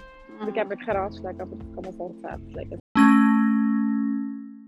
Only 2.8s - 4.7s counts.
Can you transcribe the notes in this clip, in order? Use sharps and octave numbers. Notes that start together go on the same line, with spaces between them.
A3 C#4 A#6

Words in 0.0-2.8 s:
Wir geben keine Ratschläge, aber das kann man so ans Herz legen.